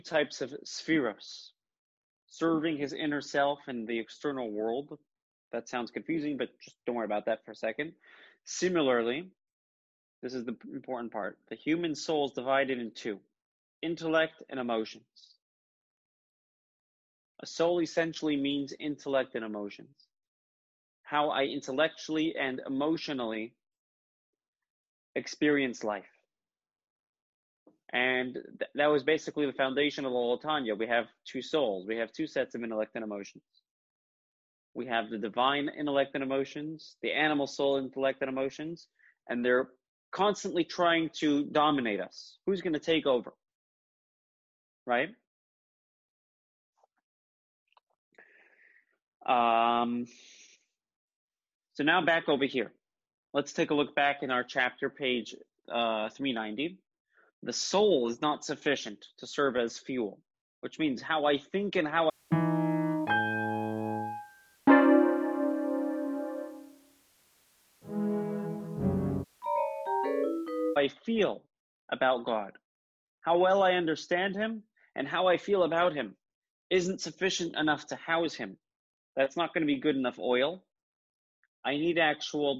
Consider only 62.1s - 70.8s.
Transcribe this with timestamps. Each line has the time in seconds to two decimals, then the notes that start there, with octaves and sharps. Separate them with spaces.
62.32 E3 D#4
63.07 A2 G#5 G6
64.67 C#4 D#4 F4 C5 D5
67.86 E3 G#3
68.77 F#1 B1 F#2 C#3 F#3 G3
69.42 D5 A#5 B5
69.56 C#5 D#5 A5
69.86 G4 G5 A#5
70.03 C#4 G#4 A4 B4 C#5 D5
70.24 E4
70.47 D#4 B4